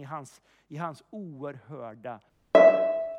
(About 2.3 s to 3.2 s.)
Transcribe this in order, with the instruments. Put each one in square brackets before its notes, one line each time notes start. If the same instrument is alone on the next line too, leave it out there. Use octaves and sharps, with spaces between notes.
[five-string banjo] E5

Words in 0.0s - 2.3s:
hans, I hans oerhörda